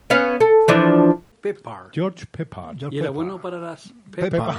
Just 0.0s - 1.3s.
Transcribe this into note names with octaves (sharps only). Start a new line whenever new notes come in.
B3 C#4 F5
A4
E3 F3 D4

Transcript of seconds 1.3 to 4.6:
Peppard. George Peppard. Y era bueno para las Peppard.